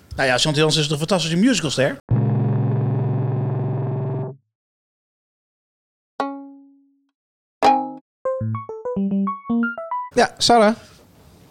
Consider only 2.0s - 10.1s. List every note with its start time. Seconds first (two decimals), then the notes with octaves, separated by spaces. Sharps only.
2.11 A#2 C#3 G#3
6.20 C#4
7.63 D#3 C4 G#5
8.25 C5
8.41 A2
8.55 C#6
8.69 A4
8.85 B4
8.96 G3
9.11 G3
9.27 C#6
9.50 A#3
9.63 F6
9.78 E5
9.91 B5